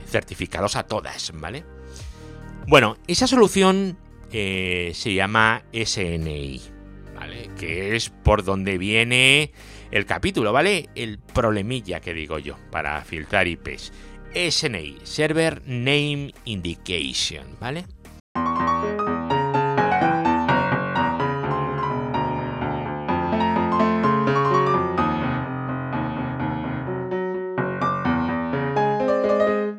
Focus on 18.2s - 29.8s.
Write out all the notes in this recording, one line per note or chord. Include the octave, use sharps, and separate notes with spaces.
E2 C6
C#6
C6
E2
C#6
G#3
D#6
E2
C#3 A#5
C#3 A5
F#1 G#5
F#5
E3 G5
E2 A5
F#1 A#5
F#1
E2 A#5
C#3 B5
D2
C6
C#3
C6
B5
E1
D2 A#5
E1
D2
D2
F2
A3
A#5
F2
C6
A3
C#3 C6
C#3
C#6
C6
F#3 C#6
D6
F2
D#2 D#6
F1
F1
F1
D#2
F1
D#2
F1
F#3
F#3
F#3
F#1
F#1 D6
E2
E2
C#3
G#3 G#5
C4
D5
G#3
D5
D#5
G#3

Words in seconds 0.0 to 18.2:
certificados a todas, ¿vale? Bueno, esa solución eh, se llama SNI, ¿vale? Que es por donde viene el capítulo, ¿vale? El problemilla que digo yo para filtrar IPs. SNI, Server Name Indication, ¿vale?